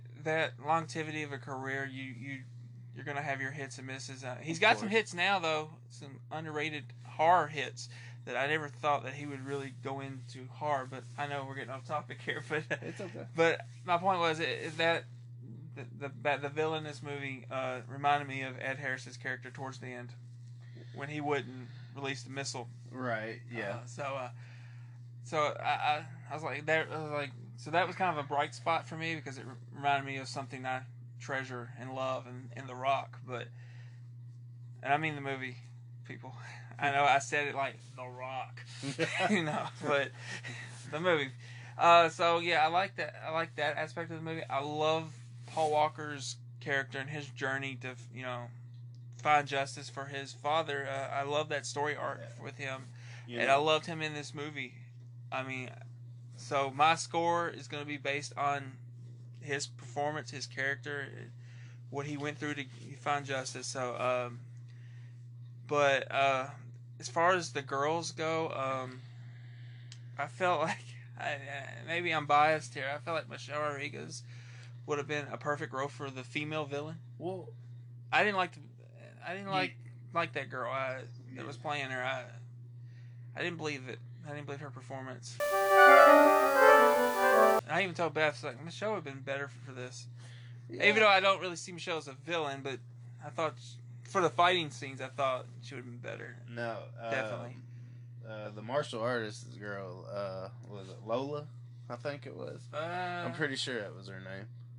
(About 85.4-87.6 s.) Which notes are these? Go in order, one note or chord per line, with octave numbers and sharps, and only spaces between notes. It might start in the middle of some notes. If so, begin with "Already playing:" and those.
Already playing: D5
G4
G4
F#5
C#4 F5
E5
D4 D#5
G4
C#4
C5
A4
D5
B3
B3
G4
C5
A3 C#5
D5